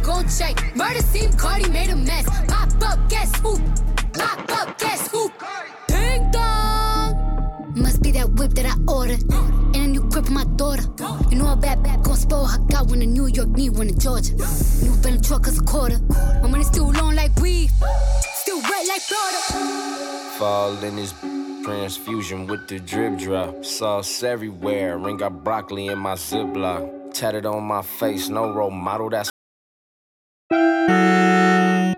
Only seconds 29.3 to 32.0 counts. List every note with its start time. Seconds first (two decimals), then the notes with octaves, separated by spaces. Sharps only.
30.51 E4 E5 F5 G5
30.88 F#3 F#4 G#4 A4